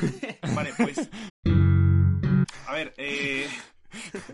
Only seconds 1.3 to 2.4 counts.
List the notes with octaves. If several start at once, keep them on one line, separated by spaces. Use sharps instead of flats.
F#2 C#3 E3
C#3 F#3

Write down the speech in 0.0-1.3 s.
Vale, pues,